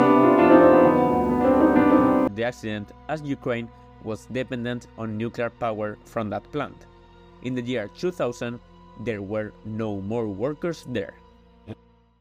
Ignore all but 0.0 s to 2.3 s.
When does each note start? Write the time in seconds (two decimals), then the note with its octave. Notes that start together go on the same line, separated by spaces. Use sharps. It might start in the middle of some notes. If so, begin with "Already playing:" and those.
Already playing: C3 B3 D4
0.15 C3
0.23 D4 F4
0.38 F2 D4 F4
0.50 C4 D#4
0.61 F2 C4
0.72 B3
0.84 D3 B3
1.07 D2
1.29 D3 B3
1.40 D4
1.44 C4
1.53 G3
1.60 C4 D#4
1.75 C2 B3 D4
1.91 C4 D#4
1.98 C2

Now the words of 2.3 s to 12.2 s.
the accident as Ukraine was dependent on nuclear power from that plant. In the year 2000, there were no more workers there.